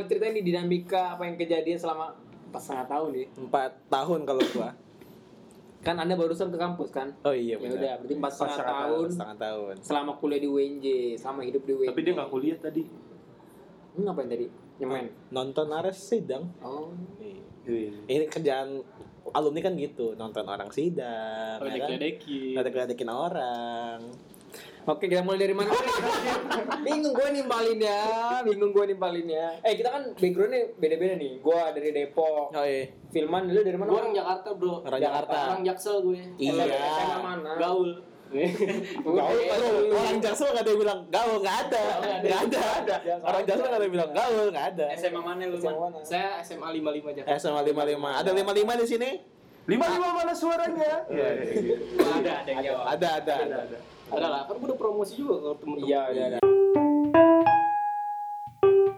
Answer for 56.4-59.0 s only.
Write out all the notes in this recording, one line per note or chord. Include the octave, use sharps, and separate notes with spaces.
G4
D4
E4
G#5
G4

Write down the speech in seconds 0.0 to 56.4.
ceritain di dinamika apa yang kejadian selama empat setengah tahun nih Empat tahun kalau gua. kan anda barusan ke kampus kan Oh iya ya benar. udah berarti empat setengah setengah tahun Setengah tahun. selama kuliah di WNJ selama hidup di WNJ Tapi dia nggak kuliah tadi. Lu ngapain tadi nyemen Nonton Ares sidang. oh Ini kerjaan alumni kan gitu, nonton orang sidang, ya kan? Ledek-ledekin orang. Oke, kita mulai dari mana? bingung gue nimpalin ya, bingung gue nimpalin ya. Eh, kita kan backgroundnya beda-beda nih. Gue dari Depok, Oh iya. Filman lu dari mana? Gua orang Jakarta, Bro. Orang Jakarta. Orang Jaksel gue. Iya. SMA mana? Gaul. Gaul, orang Jaksel nggak ada yang bilang gaul, nggak ada, nggak ada, ada. Orang Jaksel nggak ada yang bilang gaul, nggak ada. SMA mana lu, SMA Man? mana? Saya SMA 55 Jakarta. SMA 55. Ada 55 di sini? Lima lima mana suaranya? Iya. Ada, ada yang jawab. Ada, ada, ada. Ada lah, kan gua udah promosi juga ke temen-temen. Iya, iya, iya.